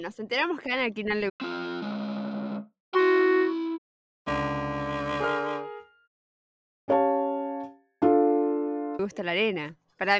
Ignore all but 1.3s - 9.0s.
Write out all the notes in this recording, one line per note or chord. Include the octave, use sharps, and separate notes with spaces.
C4 F4
D2 G#3
E4 F#4 C6
C#2 D3
G#4 A#4 F6
C#4 G4 C#5 F5 A5
D4 F4 A4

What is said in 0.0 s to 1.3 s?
nos enteramos que a Anakin no le